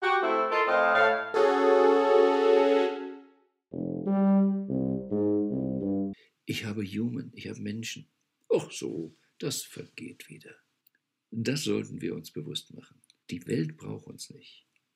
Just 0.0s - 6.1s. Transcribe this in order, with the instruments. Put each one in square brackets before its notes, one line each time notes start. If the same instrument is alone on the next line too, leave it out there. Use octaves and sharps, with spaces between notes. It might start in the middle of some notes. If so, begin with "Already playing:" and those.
[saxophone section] F#4 G4
A3 C4 E4
F4 A4 A#4 D#5
A2 C4 D#5 F5
A2 F5
[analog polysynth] C#4 F#4 G#4 A4
[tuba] F1
G3
C2
G#2
C2
G2